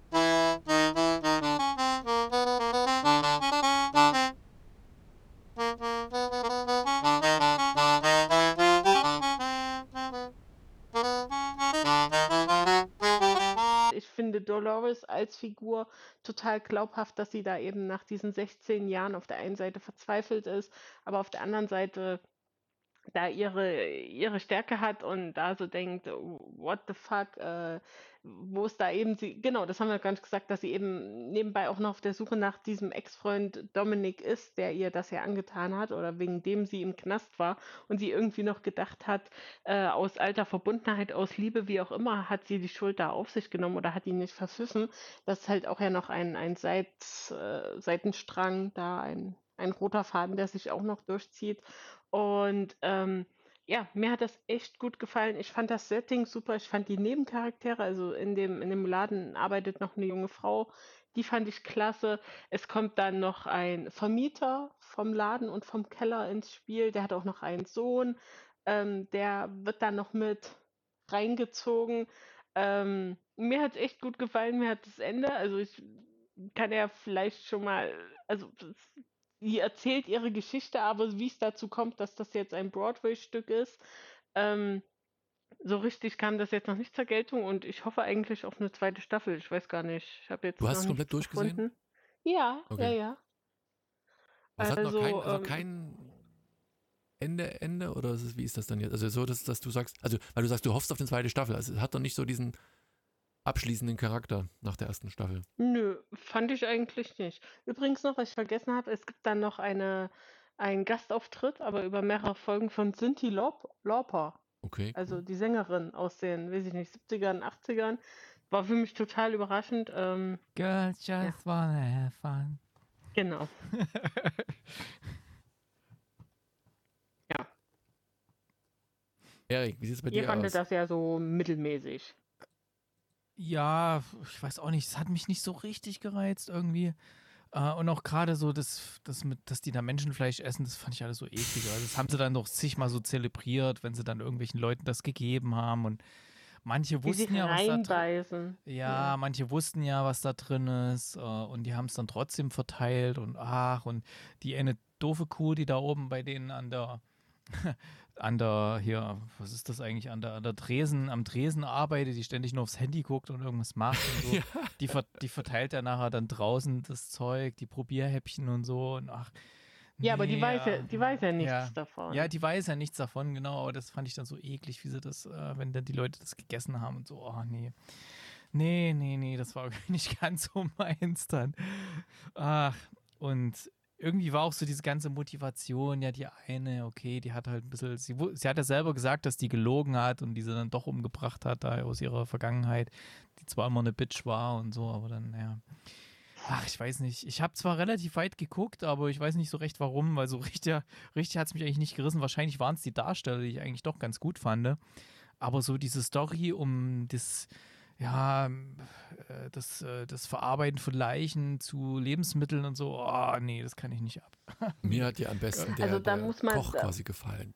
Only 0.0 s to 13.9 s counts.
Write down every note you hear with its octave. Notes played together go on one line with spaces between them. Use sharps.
E3 E4
D#3 D#4
E3 E4
D#3 D#4
D3 D4
C#4
C4
A#3
B3
B3
A#3
B3
C4
D3 D4
D3 D4
C#4
D4
C#4
D3 D4
C4
A#3
A#3
B3
B3
A#3
B3
B3
C#4
D3 D4
D#3 D#4
D3 D4
C#4
D3 D4
D#3 D#4
E3 E4
F3 F4
G3 G4
C#4
D3 D4
C#4
C4
C4
B3
A#3
B3
C#4
C#4
D#4
D3 D4
D#3 D#4
E3 E4
F3 F4
F#3 F#4
G#3 G#4
G3 G4
F#4
G3 G4
A#3 A#4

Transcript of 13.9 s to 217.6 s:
Ich finde Dolores als Figur total glaubhaft, dass sie da eben nach diesen 16 Jahren auf der einen Seite verzweifelt ist, aber auf der anderen Seite da ihre, ihre Stärke hat und da so denkt, what the fuck, äh, wo ist da eben sie, genau, das haben wir nicht gesagt, dass sie eben nebenbei auch noch auf der Suche nach diesem Ex-Freund Dominik ist, der ihr das ja angetan hat oder wegen dem sie im Knast war und sie irgendwie noch gedacht hat, äh, aus alter Verbundenheit, aus Liebe, wie auch immer, hat sie die Schuld da auf sich genommen oder hat ihn nicht verpfiffen. Das ist halt auch ja noch ein, ein Seit, äh, Seitenstrang da, ein, ein roter Faden, der sich auch noch durchzieht. Und ähm, ja, mir hat das echt gut gefallen. Ich fand das Setting super. Ich fand die Nebencharaktere, also in dem, in dem Laden arbeitet noch eine junge Frau, die fand ich klasse. Es kommt dann noch ein Vermieter vom Laden und vom Keller ins Spiel. Der hat auch noch einen Sohn. Ähm, der wird dann noch mit reingezogen. Ähm, mir hat es echt gut gefallen. Mir hat das Ende, also ich kann ja vielleicht schon mal, also das sie erzählt ihre Geschichte, aber wie es dazu kommt, dass das jetzt ein Broadway-Stück ist, ähm, so richtig kam das jetzt noch nicht zur Geltung und ich hoffe eigentlich auf eine zweite Staffel. Ich weiß gar nicht. Ich habe jetzt Du hast es komplett durchgesehen? gefunden. Ja, Okay. ja, ja. Es hat noch Also, kein, also ähm, kein Ende, Ende oder ist es, wie ist das dann jetzt? Also so, dass, dass du sagst, also weil du sagst, du hoffst auf eine zweite Staffel. Also es hat doch nicht so diesen abschließenden Charakter nach der ersten Staffel. Nö, fand ich eigentlich nicht. Übrigens noch, was ich vergessen habe, es gibt dann noch eine, einen Gastauftritt, aber über mehrere Folgen von Cindy Laup Lauper. Okay. Also die Sängerin aus den, weiß ich nicht, 70ern, 80ern. War für mich total überraschend. Ähm, Girls just wanna have fun. genau. ja, Erik, wie sieht es bei ihr dir fandet aus? das ja so mittelmäßig. Ja, ich weiß auch nicht, es hat mich nicht so richtig gereizt irgendwie. Äh, und auch gerade so, das, das mit, dass die da Menschenfleisch essen, das fand ich alles so eklig. Also das haben sie dann doch zigmal so zelebriert, wenn sie dann irgendwelchen Leuten das gegeben haben. Und manche wussten ja, was da drin reinbeißen. Ja, manche wussten ja, was da drin ist äh, und die haben es dann trotzdem verteilt und ach, und die eine doofe Kuh, die da oben bei denen an der, an der, hier, was ist das eigentlich, an der, an der Tresen, am Tresen arbeitet, die ständig nur aufs Handy guckt und irgendwas macht und so. die, ver die verteilt ja nachher dann draußen das Zeug, die Probierhäppchen und so und ach. Ja, aber die nee, weiß ja, die weiß ja nichts ja. davon. Ja, die weiß ja nichts davon, genau. Aber das fand ich dann so eklig, wie sie das, äh, wenn dann die Leute das gegessen haben und so, oh nee. Nee, nee, nee, das war nicht ganz so meins dann. Ach, und irgendwie war auch so diese ganze Motivation, ja, die eine, okay, die hat halt ein bisschen, sie, sie hat ja selber gesagt, dass die gelogen hat und die sie dann doch umgebracht hat, da aus ihrer Vergangenheit, die zwar immer eine Bitch war und so, aber dann, ja. Ach, ich weiß nicht. Ich habe zwar relativ weit geguckt, aber ich weiß nicht so recht warum, weil so richtig, richtig hat es mich eigentlich nicht gerissen. Wahrscheinlich waren es die Darsteller, die ich eigentlich doch ganz gut fand. Aber so diese Story um das, ja, äh, das, äh, das Verarbeiten von Leichen zu Lebensmitteln und so, oh nee, das kann ich nicht ab. Mir hat ja am besten der, Also der muss man- Koch quasi gefallen.